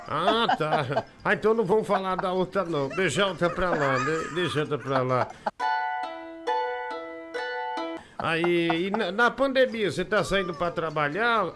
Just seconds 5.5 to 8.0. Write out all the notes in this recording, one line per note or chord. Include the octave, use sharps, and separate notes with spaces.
B4 F#5 A5
E4
B4 F#5 A5
E4
B4 F#5 A5
E4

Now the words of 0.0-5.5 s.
Ah, tá. Ah, então não vamos falar da outra, não. Deixa a outra pra lá? Deixa a outra pra lá.